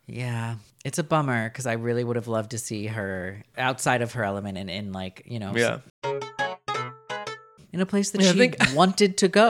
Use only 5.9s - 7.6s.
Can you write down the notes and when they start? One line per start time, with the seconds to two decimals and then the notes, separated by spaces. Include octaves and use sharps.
6.04 C#3 A#4
6.21 A4
6.39 F#3 A3 G#4
6.68 G#4
6.74 B2 A4
7.10 G#3 B4
7.27 A4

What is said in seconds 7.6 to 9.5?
in a place that Yeah, I she think- wanted to go.